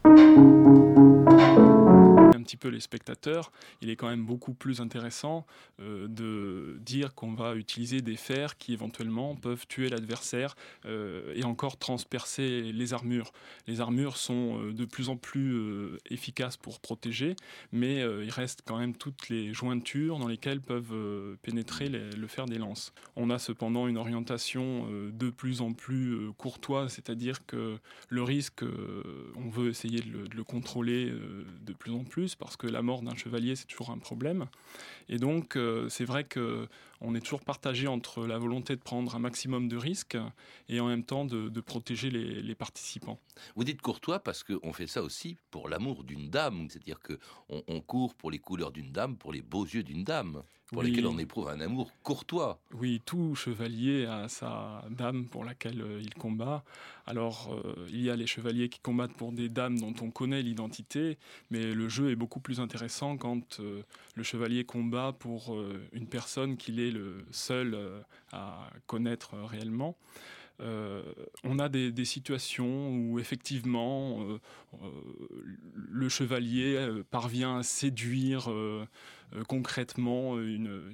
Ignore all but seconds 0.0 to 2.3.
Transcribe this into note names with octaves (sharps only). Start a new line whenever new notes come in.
D#4
C#3
C#3
C#3
E4
A3
F#3
E4